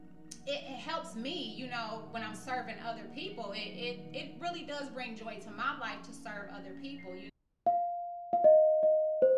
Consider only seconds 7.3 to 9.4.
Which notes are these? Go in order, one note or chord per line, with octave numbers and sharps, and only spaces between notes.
F5
F5
D#5
D#5
C5